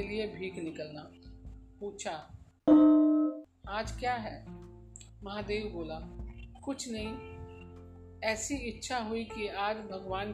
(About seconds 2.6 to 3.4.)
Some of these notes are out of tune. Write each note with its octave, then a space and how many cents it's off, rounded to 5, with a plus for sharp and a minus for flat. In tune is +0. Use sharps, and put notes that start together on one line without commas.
D#4 -40 C5 +0 E5 -40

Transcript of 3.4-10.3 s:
आज क्या है? महादेव बोला, कुछ नहीं, ऐसी इच्छा हुई कि आज भगवान